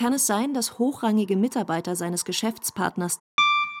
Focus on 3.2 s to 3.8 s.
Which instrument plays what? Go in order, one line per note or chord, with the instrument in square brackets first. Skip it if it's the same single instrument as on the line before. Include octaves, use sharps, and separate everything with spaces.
[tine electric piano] D6